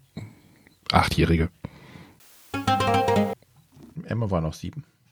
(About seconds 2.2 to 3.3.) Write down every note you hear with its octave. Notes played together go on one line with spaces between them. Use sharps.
C#4
C4
C4
A#3
C4
A#3
G#3